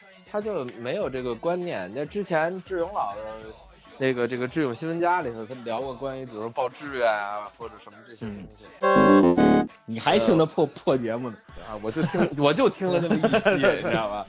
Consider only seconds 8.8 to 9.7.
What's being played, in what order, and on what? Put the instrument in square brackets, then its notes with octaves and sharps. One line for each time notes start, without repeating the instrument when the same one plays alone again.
[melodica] G3 C5 C#5
[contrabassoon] G#1
G2
F2
[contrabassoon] D1 [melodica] G#3 F#5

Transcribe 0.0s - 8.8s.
他就没有这个观念。那之前志勇老的那个这个志勇新闻家里头，他聊过关于比如说报志愿啊或者什么这些东西。